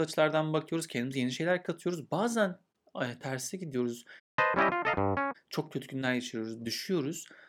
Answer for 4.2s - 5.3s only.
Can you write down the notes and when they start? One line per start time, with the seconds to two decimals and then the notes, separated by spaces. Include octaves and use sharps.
4.38 B4 C5 D#5 A5
4.56 G3 C#4 E4 G4 D#5
4.72 F4
4.85 A4 D#5 F5 A#5
4.97 G2
5.17 C#4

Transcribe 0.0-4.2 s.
açılardan bakıyoruz, kendimize yeni şeyler katıyoruz. Bazen terse gidiyoruz,